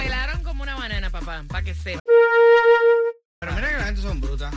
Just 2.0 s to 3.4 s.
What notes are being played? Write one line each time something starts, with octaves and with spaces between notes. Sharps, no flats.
A#4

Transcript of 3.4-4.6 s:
Pero mira que la gente son brutas.